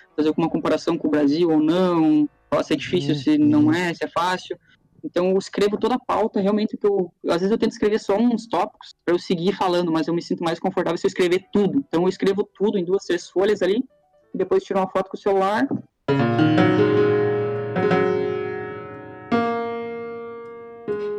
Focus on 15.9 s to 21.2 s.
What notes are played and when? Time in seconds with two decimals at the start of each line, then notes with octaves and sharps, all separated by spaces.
16.08 C#3
16.19 A#2
16.38 D#3
16.58 F#3
16.78 G#3
16.97 G#3
17.76 F#3
17.83 G#3
17.91 F#3
19.32 A#3
20.88 G#3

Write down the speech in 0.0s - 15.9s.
fazer alguma comparação com o Brasil ou não, se é difícil, se não uhum. é, se é fácil. Então eu escrevo toda a pauta, realmente, que eu, às vezes eu tento escrever só uns tópicos para eu seguir falando, mas eu me sinto mais confortável se eu escrever tudo. Então eu escrevo tudo em duas, três folhas ali, e depois tiro uma foto com o celular,